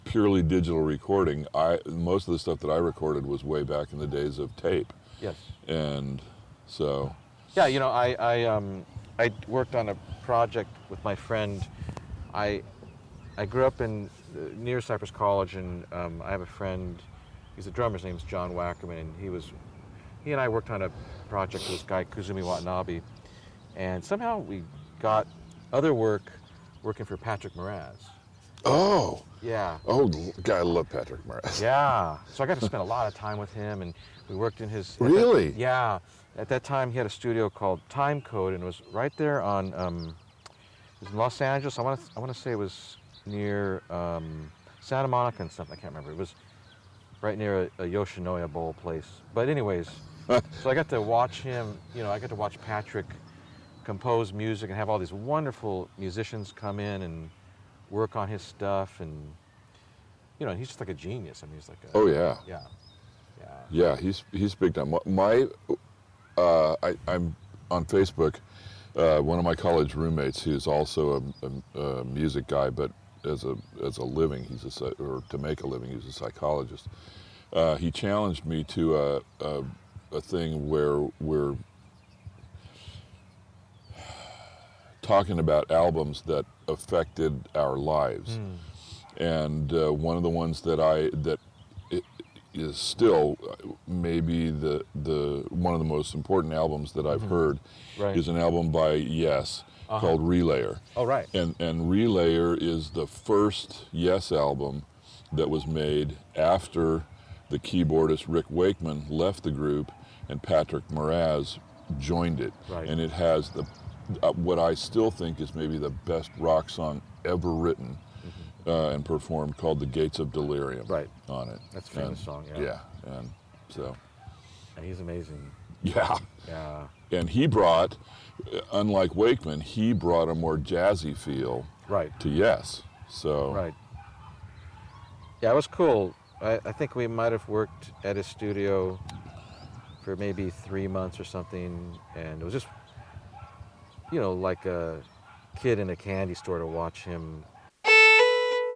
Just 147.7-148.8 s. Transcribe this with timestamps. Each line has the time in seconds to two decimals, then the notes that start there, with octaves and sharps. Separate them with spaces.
147.86 A4
148.19 B4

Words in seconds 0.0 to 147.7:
purely digital recording. I most of the stuff that I recorded was way back in the days of tape, yes. and so Yeah, you know, I I um I worked on a project with my friend. I I grew up in uh, near Cypress College, and um, I have a friend. He's a drummer. His name's John Wackerman, and he was he and I worked on a project with this guy Kazumi Watanabe, and somehow we got other work working for Patrick Moraz. oh Yeah. oh God, I love Patrick Moraz. Yeah. So I got to spend a lot of time with him, and we worked in his. at that- Really? yeah. At that time, he had a studio called Time Code, and it was right there on. Um, it was in Los Angeles. I want to. I want to say it was near um, Santa Monica and something. I can't remember. It was right near a, a Yoshinoya Bowl place. But anyways, so I got to watch him. You know, I got to watch Patrick compose music and have all these wonderful musicians come in and work on his stuff and you know he's just like a genius i mean he's like a, Oh yeah. yeah yeah Yeah, he's he's big time. My, uh, I, I'm on Facebook. Uh, one of my college roommates, who's also a, a, a music guy, but as a as a living, he's a or to make a living, he's a psychologist. Uh, he challenged me to a, a a thing where we're talking about albums that affected our lives hmm. and uh, one of the ones that I that i- still maybe the the one of the most important albums that I've hmm. heard Right. is an album by Yes uh-huh. called Relayer. oh right And and Relayer is the first Yes album that was made after the keyboardist Rick Wakeman left the group and Patrick Moraz joined it. Right. And it has the what I still think is maybe the best rock song ever written uh, and performed called "The Gates of Delirium." Mm-hmm. Right. on it. That's a famous And- song, yeah. Yeah, and so and he's amazing yeah, yeah and he brought, uh, unlike Wakeman, he brought a more jazzy feel right to Yes. So right yeah it was cool I, I think we might have worked at his studio for maybe three months or something and it was just you know like a kid in a candy store to watch him